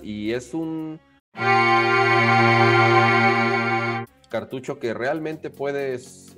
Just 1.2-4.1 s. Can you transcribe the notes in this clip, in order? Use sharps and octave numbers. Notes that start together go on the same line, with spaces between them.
A#2 F4 G4 C#7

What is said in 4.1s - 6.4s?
cartucho que realmente puedes